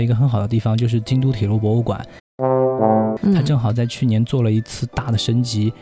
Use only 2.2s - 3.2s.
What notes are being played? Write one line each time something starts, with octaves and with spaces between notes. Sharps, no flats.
C3
A2